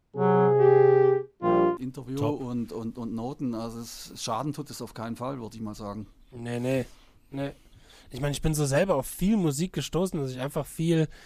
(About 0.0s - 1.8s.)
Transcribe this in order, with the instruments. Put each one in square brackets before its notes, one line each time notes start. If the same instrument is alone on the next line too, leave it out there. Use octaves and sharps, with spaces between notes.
[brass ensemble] C3 G#4 [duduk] F#3
[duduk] G4
[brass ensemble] A#1 G3 [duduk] F4